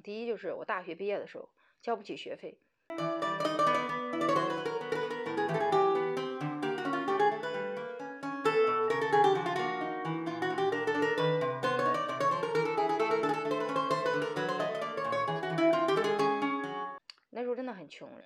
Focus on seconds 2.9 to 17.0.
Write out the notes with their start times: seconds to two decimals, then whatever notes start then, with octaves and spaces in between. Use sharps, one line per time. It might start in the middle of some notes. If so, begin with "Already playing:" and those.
Already playing: E4
2.98 E3 D5
3.22 G3 D5
3.40 D5
3.44 D#4 D#5
3.59 D5
3.66 B3
3.74 D5
3.89 B3
4.13 E4
4.21 D5
4.29 C#5
4.36 F#3 C5
4.50 B4
4.58 F#3
4.65 A#4
4.81 B3
4.92 A#4
4.95 B4
5.03 B3
5.10 A#4
5.26 A2 A#4
5.37 G#4
5.48 E3 G4
5.54 A4
5.60 G#4
5.72 F#3 G4
5.95 B3
6.17 C4
6.41 D3
6.63 A#3 G4
6.78 F#4
6.85 C#4
6.93 F4
7.08 A3 G4
7.19 G#4
7.31 A3
7.43 B4
7.54 G3
7.77 A#3
7.99 C#4
8.23 C#4
8.44 B3 A4
8.67 B2
8.90 C#3 A#4
9.01 A4
9.12 C#3 G#4
9.24 G4
9.35 F3 F#4
9.46 F4
9.56 A#3 F#4
9.81 D#4
10.05 E3
10.26 A#2 F4
10.42 F#4
10.50 A#2
10.58 G4
10.72 D4 A#4
10.87 A4
10.95 D4
11.02 A#4
11.18 D#3 B4
11.41 C3
11.63 B3 C5
11.79 C#5
11.86 D#4
11.94 D5
12.08 C3 D5
12.20 C#5
12.31 F3 C5
12.43 A#4
12.54 E3 A#4
12.65 A4
12.77 E4 G#4
12.89 G#4
12.99 A3 A4
13.11 A#4
13.23 D4 A4
13.29 G#4
13.34 A4
13.45 A3
13.51 C5
13.60 B4
13.69 C#4
13.76 C5
13.91 A3 C5
14.06 B4
14.13 D3
14.22 A#4
14.36 F#3 B4
14.48 C5
14.59 A3 D#5
14.75 D#5
14.81 A#3 D5
14.97 C#5
15.04 A#2
15.12 C#5
15.27 E3 G#4
15.43 F#4
15.50 E3
15.58 E4
15.73 C4 F4
15.88 G4
15.96 G#3 A4
16.04 G#4
16.19 C#4 G#4
16.42 C#4
16.64 F#3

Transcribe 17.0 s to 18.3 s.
那时候真的很穷，